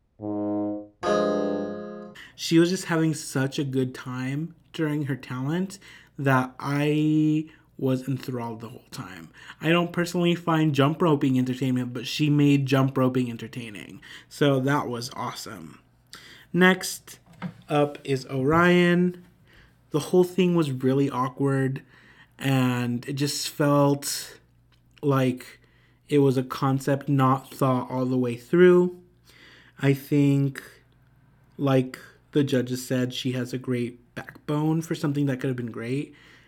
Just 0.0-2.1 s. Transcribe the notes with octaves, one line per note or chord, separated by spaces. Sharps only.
G#2
G2 F3 G#3